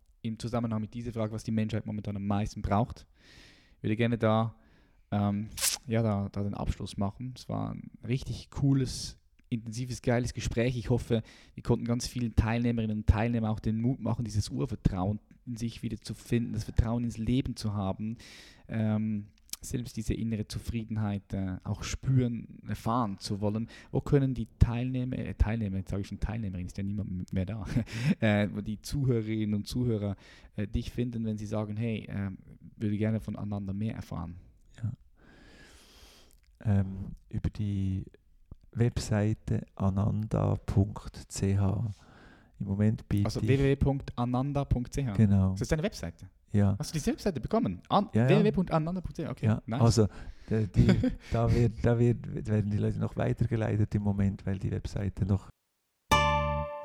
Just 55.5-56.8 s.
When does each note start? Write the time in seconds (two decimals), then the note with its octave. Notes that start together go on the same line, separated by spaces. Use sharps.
56.11 D2 D5 A5 C6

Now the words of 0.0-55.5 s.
im Zusammenhang mit dieser Frage, was die Menschheit momentan am meisten braucht. Ich würde gerne da ähm, ja, da, da den Abschluss machen. Es war ein richtig cooles, intensives, geiles Gespräch. Ich hoffe, wir konnten ganz vielen Teilnehmerinnen und Teilnehmern auch den Mut machen, dieses Urvertrauen in sich wieder zu finden, das Vertrauen ins Leben zu haben. Ähm, selbst diese innere Zufriedenheit äh, auch spüren, erfahren zu wollen. Wo können die Teilnehmer, äh, Teilnehmer, jetzt sage ich schon Teilnehmerin, ist ja niemand mehr da, äh, wo die Zuhörerinnen und Zuhörer äh, dich finden, wenn sie sagen, hey, äh, würde gerne voneinander mehr erfahren? ähm, über die Webseite ananda.ch. Im Moment biete Also www.ananda.ch. Genau, Das ist deine Webseite. ja. Hast du die Webseite bekommen? An Ja, ja. www.ananda.ch, okay. Ja, nice. also der, die, da, wird, da wird, werden die Leute noch weitergeleitet im Moment, weil die Webseite noch